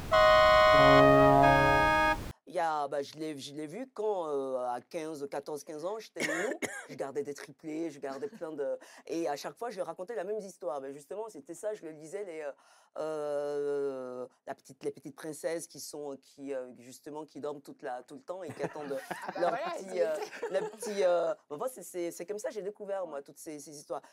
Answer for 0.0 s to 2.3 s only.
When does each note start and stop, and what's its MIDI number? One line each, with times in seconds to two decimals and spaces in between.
0.13 1.52 75
0.13 0.99 78
0.13 0.99 84
0.13 0.99 85
0.75 1.88 49
1.43 2.12 63
1.43 2.12 80